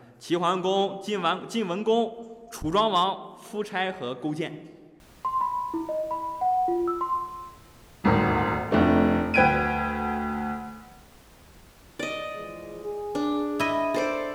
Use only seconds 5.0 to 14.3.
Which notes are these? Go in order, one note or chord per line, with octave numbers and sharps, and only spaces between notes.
C6
B5
E4
D#5
B5
F#5
F4
E6
C6
D#1 G#1 D2 G#2 D#3
F1 F2 A3 D4
D2 B4 G5 G#6 D7 D#7
D5 D#5
E3 F3 G#3
G#4
D4
E4 D#5
A4 C5 D5